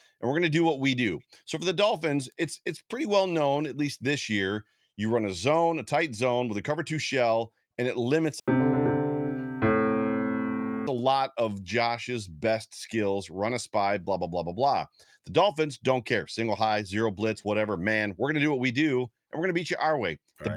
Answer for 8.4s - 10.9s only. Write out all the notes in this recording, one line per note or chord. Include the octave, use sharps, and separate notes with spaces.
C3
D3
D3
C3
A2